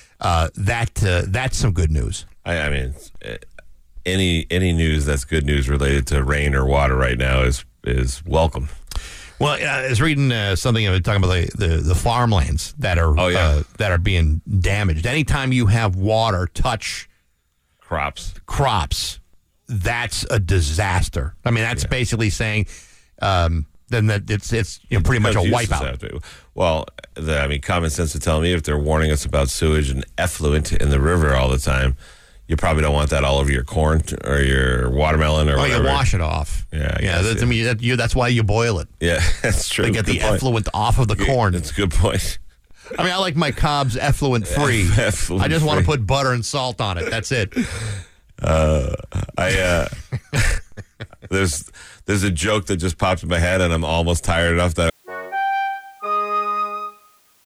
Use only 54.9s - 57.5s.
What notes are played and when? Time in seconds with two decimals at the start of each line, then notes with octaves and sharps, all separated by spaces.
55.08 F#2 F#4
55.31 G5
56.03 G#3 D#6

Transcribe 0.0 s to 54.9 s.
uh, that uh, that's some good news. I, I mean, eh, any any news that's good news related to rain or water right now is is welcome. Well, I was reading uh, something talking about the, the, the farmlands that are Oh, yeah. uh, that are being damaged. Anytime you have water touch Crops. crops, that's a disaster. I mean, that's basically saying um, then that it's it's you know, pretty much a wipeout. Well, the, I mean, common sense would tell me if they're warning us about sewage and effluent in the river all the time, you probably don't want that all over your corn or your watermelon or Oh, whatever. you wash it off. Yeah, I yeah. guess, That's, yeah. I mean, that, you, that's why you boil it Yeah, that's true. to get Good the point. effluent off of the corn. That's a good point. I mean, I like my cobs effluent free. Effluent I just want to put butter and salt on it. That's it. Uh, I uh, there's there's a joke that just popped in my head, and I'm almost tired enough that